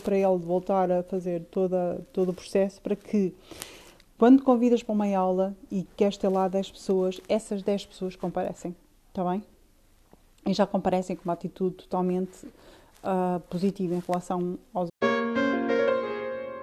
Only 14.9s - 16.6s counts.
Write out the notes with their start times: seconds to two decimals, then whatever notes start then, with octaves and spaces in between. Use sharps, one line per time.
15.02 A#3 C#5
15.36 C#4 C5
15.53 F4
15.69 A#4 C5
15.79 C#5
15.88 C5
16.03 G#4